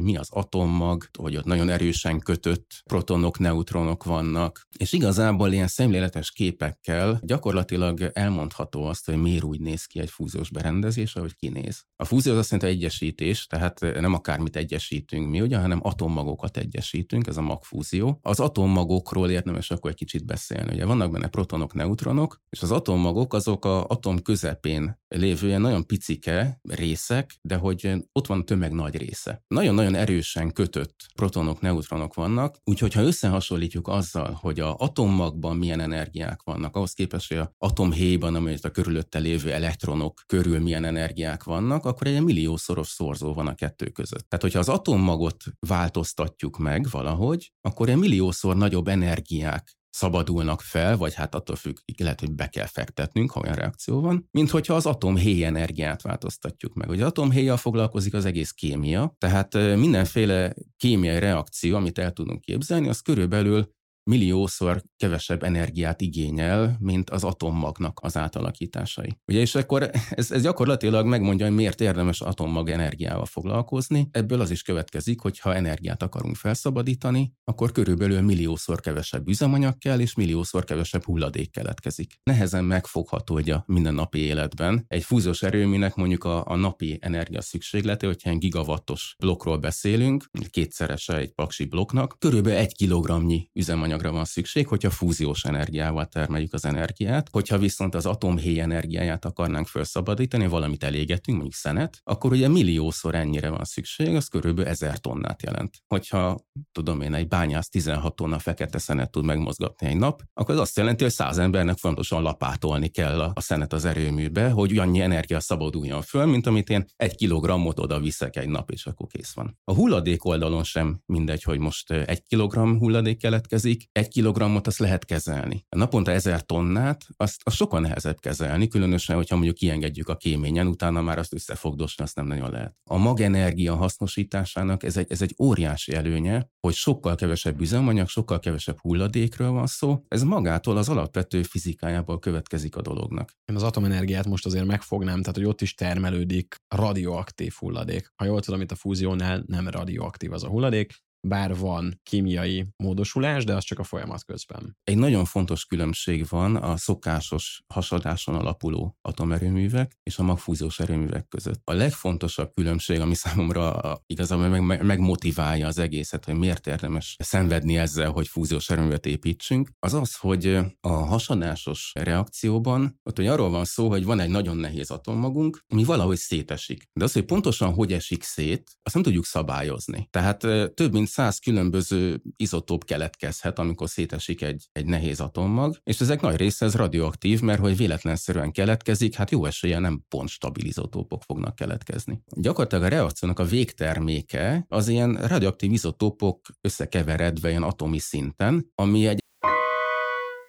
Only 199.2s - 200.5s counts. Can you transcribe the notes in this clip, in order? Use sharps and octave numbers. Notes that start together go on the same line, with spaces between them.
B4 D#5 C6 C#6 B6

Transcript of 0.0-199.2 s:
mi az atommag, hogy ott nagyon erősen kötött protonok, neutronok vannak, és igazából ilyen szemléletes képekkel gyakorlatilag elmondható azt, hogy miért úgy néz ki egy fúziós berendezés, ahogy kinéz. A fúzió az azt jelenti egyesítés, tehát nem akármit egyesítünk mi, ugye, hanem atommagokat egyesítünk, ez a magfúzió. Az atommagokról érdemes akkor egy kicsit beszélni. Ugye vannak benne protonok, neutronok, és az atommagok azok a atom közepén lévő ilyen nagyon picike részek, de hogy ott van a tömeg nagy része. Nagyon-nagyon erősen kötött protonok, neutronok vannak, úgyhogy ha összehasonlítjuk azzal, hogy a atommagban milyen energiák vannak, ahhoz képest, hogy a atomhéjban, amelyet a körülötte lévő elektronok körül milyen energiák vannak, akkor egy milliószoros szorzó van a kettő között. Tehát, hogyha az atommagot változtatjuk meg valahogy, akkor egy milliószor nagyobb energiák szabadulnak fel, vagy hát attól függ, lehet, hogy be kell fektetnünk, ha olyan reakció van, mint hogyha az atomhéj energiát változtatjuk meg. Ugye atomhéjjal foglalkozik az egész kémia, tehát mindenféle kémiai reakció, amit el tudunk képzelni, az körülbelül milliószor kevesebb energiát igényel, mint az atommagnak az átalakításai. Ugye, és akkor ez, ez gyakorlatilag megmondja, hogy miért érdemes atommag energiával foglalkozni. Ebből az is következik, hogy ha energiát akarunk felszabadítani, akkor körülbelül milliószor kevesebb üzemanyag kell, és milliószor kevesebb hulladék keletkezik. Nehezen megfogható, hogy a mindennapi életben egy fúziós erőműnek mondjuk a, a napi energia szükséglete, hogyha egy gigawattos blokkról beszélünk, kétszerese egy paksi blokknak, körülbelül egy kilogramnyi üzemanyagra van szükség, hogyha fúziós energiával termeljük az energiát. Hogyha viszont az atomhéj energiáját akarnánk felszabadítani, valamit elégetünk, mondjuk szenet, akkor ugye milliószor ennyire van szükség, az körülbelül ezer tonnát jelent. Hogyha tudom én, egy bányász 16 tonna fekete szenet tud megmozgatni egy nap, akkor az azt jelenti, hogy száz embernek fontosan lapátolni kell a szenet az erőműbe, hogy annyi energia szabaduljon föl, mint amit én egy kilogrammot oda viszek egy nap, és akkor kész van. A hulladék oldalon sem mindegy, hogy most egy kilogramm hulladék keletkezik, egy kilogrammot azt lehet kezelni. A naponta ezer tonnát, azt, azt sokkal nehezebb kezelni, különösen, hogyha mondjuk kiengedjük a kéményen, utána már azt összefogdosni, azt nem nagyon lehet. A magenergia hasznosításának ez egy, ez egy óriási előnye, hogy sokkal kevesebb üzemanyag, sokkal kevesebb hulladékről van szó. Ez magától az alapvető fizikájából következik a dolognak. Én az atomenergiát most azért megfognám, tehát hogy ott is termelődik radioaktív hulladék. Ha jól tudom, itt a fúziónál nem radioaktív az a hulladék, bár van kémiai módosulás, de az csak a folyamat közben. Egy nagyon fontos különbség van a szokásos hasadáson alapuló atomerőművek és a magfúziós erőművek között. A legfontosabb különbség, ami számomra igazából meg, megmotiválja az egészet, hogy miért érdemes szenvedni ezzel, hogy fúziós erőművet építsünk, az az, hogy a hasadásos reakcióban ott hogy arról van szó, hogy van egy nagyon nehéz atommagunk, ami valahogy szétesik. De az, hogy pontosan hogy esik szét, azt nem tudjuk szabályozni. Tehát több mint száz különböző izotóp keletkezhet, amikor szétesik egy, egy nehéz atommag, és ezek nagy része ez radioaktív, mert hogy véletlenszerűen keletkezik, hát jó esélye nem pont stabil izotópok fognak keletkezni. Gyakorlatilag a reakciónak a végterméke az ilyen radioaktív izotópok összekeveredve ilyen atomi szinten, ami egy